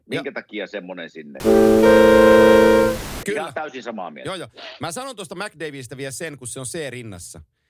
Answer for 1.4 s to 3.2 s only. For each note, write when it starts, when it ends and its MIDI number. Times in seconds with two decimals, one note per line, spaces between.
1.45 2.96 45
1.45 1.82 67
1.83 2.87 70
1.83 2.90 72